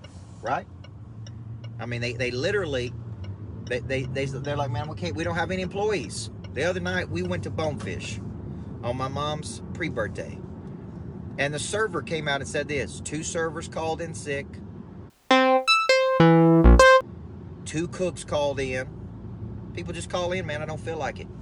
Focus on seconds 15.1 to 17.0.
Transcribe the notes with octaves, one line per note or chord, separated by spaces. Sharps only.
C4
E6
C5
E3
A#1
C5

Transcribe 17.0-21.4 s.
two cooks called in. People just call in, man, I don't feel like it.